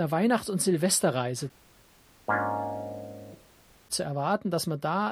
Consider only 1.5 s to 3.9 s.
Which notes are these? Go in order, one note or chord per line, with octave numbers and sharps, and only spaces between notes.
G#2 A#3 C#4 D4 F4